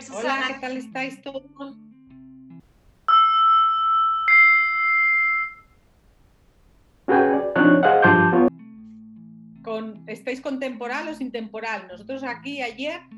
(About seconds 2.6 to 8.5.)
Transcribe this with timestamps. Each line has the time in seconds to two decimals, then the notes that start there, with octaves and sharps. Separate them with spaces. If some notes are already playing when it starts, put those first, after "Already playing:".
3.08 E6
4.28 C7
7.08 C#4 F#4 G#4 B4 G5 G#5
7.34 D5
7.56 F3 C4 D4 D#4 C#5 F#6
7.83 G#4 C5 D#5 F5 F#5
8.02 G2 F3 A5 C6 D6 G6
8.33 B3 F4 C#5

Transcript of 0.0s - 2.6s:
Susana. Hola, ¿qué tal estáis todos?